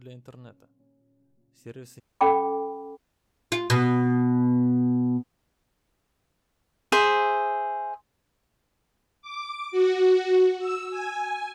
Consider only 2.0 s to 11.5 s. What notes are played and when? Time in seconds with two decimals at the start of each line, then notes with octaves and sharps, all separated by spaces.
2.21 C#4 A4 F#5 G5 B5 D6
3.52 F4
3.70 B2
6.92 G#4 C5 E5
9.22 D6
9.71 F#4
10.59 E6
10.91 G#5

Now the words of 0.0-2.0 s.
для интернета– Сервисы